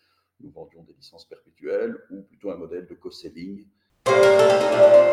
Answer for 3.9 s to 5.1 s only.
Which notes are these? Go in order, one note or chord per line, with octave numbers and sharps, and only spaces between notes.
A2 G3 A#3 C5
A#4
A4
G4
D#4
A#2 F3 A3 D4
D4
C4